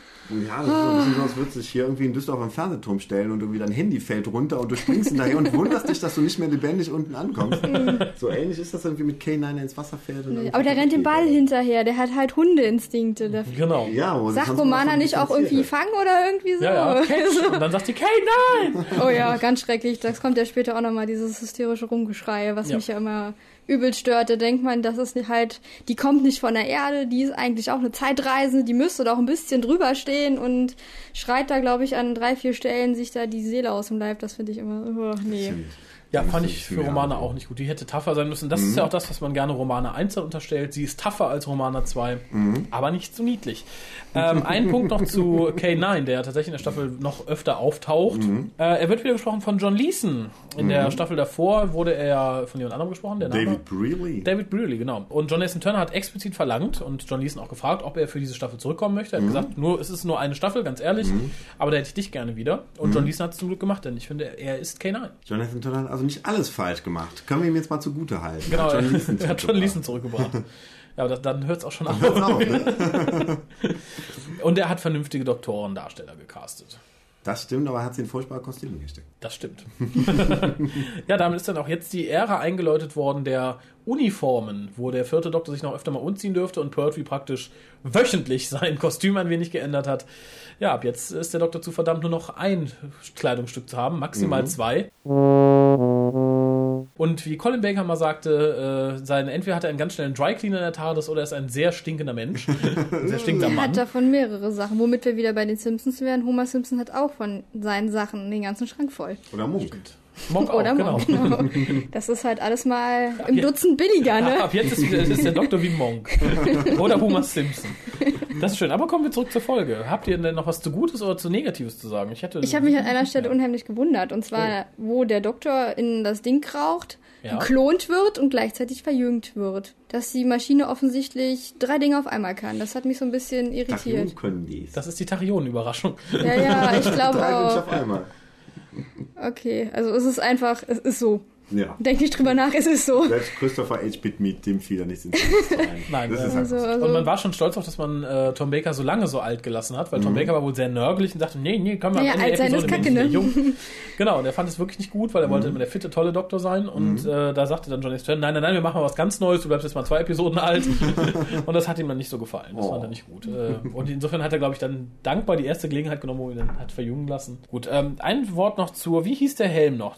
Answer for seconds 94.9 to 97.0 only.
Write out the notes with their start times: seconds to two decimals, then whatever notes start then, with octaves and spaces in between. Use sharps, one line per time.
95.07 C#3
95.77 B2
96.12 C3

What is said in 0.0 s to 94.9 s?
Ja, das ist so ein bisschen so, als würdest du dich hier irgendwie in Düsseldorf am Fernsehturm stellen und irgendwie dein Handy fällt runter und du springst hinterher und wunderst dich, dass du nicht mehr lebendig unten ankommst. so ähnlich ist das irgendwie mit K9 der ins Wasser fährt. Aber der rennt den Ball hinterher. Der hat halt Hundeinstinkte. Der Genau. Ja, Sagt sonst Romana nicht auch irgendwie fangen oder irgendwie so? Ja, ja, catch. Und dann sagt die, Kay, nein! Oh ja, ganz schrecklich. Das kommt ja später auch nochmal, dieses hysterische Rumgeschrei, was Ja. mich ja immer übel stört. Da denkt man, das ist halt, die kommt nicht von der Erde, die ist eigentlich auch eine Zeitreisende, die müsste doch ein bisschen drüber stehen und schreit da, glaube ich, an drei, vier Stellen sich da die Seele aus dem Leib. Das finde ich immer, oh, nee. Stimmt. Ja, fand ich für Romana auch nicht gut. Die hätte tougher sein müssen. Das ist ja auch das, was man gerne Romana 1 unterstellt. Sie ist tougher als Romana 2, aber nicht so niedlich. Ähm, ein Punkt noch zu K9, der tatsächlich in der Staffel noch öfter auftaucht. Äh, er wird wieder gesprochen von John Leeson. In der Staffel davor wurde er von jemand anderem gesprochen. Der Name? David Brearley. David Brearley, genau. Und John Nathan Turner hat explizit verlangt und John Leeson auch gefragt, ob er für diese Staffel zurückkommen möchte. Er hat gesagt, nur, es ist nur eine Staffel, ganz ehrlich, aber da hätte ich dich gerne wieder. Und John Leeson hat es zum Glück gemacht, denn ich finde, er ist K9. Jonathan Turner hat also nicht alles falsch gemacht. Können wir ihm jetzt mal zugute halten. Genau, Hat John Leeson er hat John Leeson zurückgebracht. Ja, aber das, dann hört es auch schon auf. Auf, ne? Und er hat vernünftige Doktorendarsteller gecastet. Das stimmt, aber er hat sie in furchtbare Kostüme gesteckt. Das stimmt. ja, damit ist dann auch jetzt die Ära eingeläutet worden der Uniformen, wo der vierte Doktor sich noch öfter mal umziehen dürfte und Pertwee praktisch wöchentlich sein Kostüm ein wenig geändert hat. Ja, ab jetzt ist der Doktor zu verdammt, nur noch ein Kleidungsstück zu haben, maximal zwei.